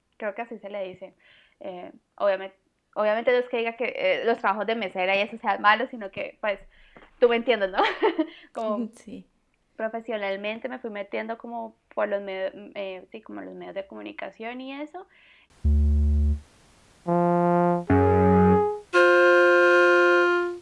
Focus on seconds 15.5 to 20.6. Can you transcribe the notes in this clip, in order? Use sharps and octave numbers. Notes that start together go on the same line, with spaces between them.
D2
F3
F#2 G#4
F4 C5